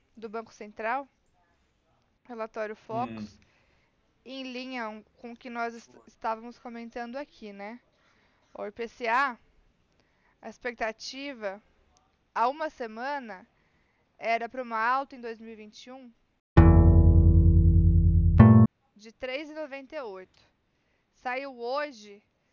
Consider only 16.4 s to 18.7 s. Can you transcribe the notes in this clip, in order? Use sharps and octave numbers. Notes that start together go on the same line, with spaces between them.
F#1 E2 E3
G2 A#2 A3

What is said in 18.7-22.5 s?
de 3,98. Saiu hoje